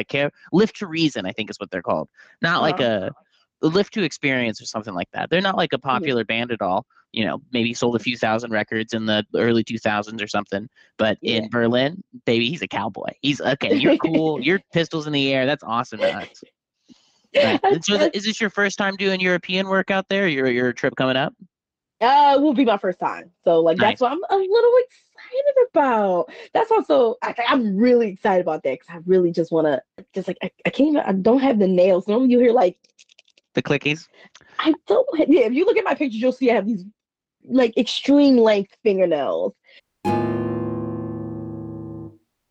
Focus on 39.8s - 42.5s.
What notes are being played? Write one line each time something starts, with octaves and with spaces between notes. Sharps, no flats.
D#2 A2 B3 F4 G#5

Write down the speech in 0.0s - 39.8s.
a care lift to reason I think is what they're called. Not like Uh-huh. a Lift to Experience or something like that. They're not like a popular band at all. You know, maybe sold a few thousand records in the early 2000s or something. But Yeah. in Berlin, baby, he's a cowboy. He's okay. You're cool. Your pistols in the air. That's awesome. Right. So, is this your first time doing European work out there? Your your trip coming up? Uh, will be my first time. So like Nice. that's what I'm a little excited about. That's also I, I'm really excited about that because I really just want to just like I, I can't even I don't have the nails. Normally you hear like The clickies. I don't yeah. If you look at my pictures, you'll see I have these like extreme length fingernails,